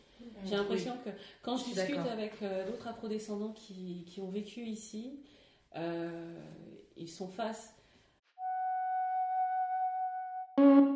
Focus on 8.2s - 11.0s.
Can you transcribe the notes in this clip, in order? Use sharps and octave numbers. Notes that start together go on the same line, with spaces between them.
F#5
C#4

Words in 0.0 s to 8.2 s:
J'ai l'impression que quand je discute avec d'autres afrodescendants qui, qui ont vécu ici, ils sont face